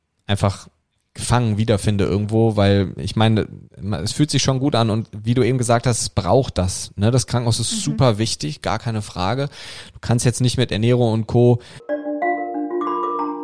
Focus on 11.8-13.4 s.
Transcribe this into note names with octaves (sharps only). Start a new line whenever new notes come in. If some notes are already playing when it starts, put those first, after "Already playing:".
Already playing: A#4
D4 D5
D4
F4 F5
A#4
D4
F4
D6
A#4 B5
A#4 D6
D4 A#5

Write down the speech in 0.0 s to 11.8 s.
einfach gefangen wiederfinde irgendwo, weil ich meine, es fühlt sich schon gut an und wie du eben gesagt hast, es braucht das. Ne? Das Krankenhaus ist mhm. super wichtig, gar keine Frage. Du kannst jetzt nicht mit Ernährung und Co.